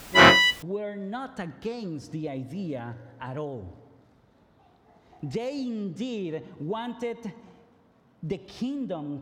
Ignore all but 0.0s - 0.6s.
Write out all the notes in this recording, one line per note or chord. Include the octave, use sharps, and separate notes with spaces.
F#2 C#3 E3 A3 C4 B5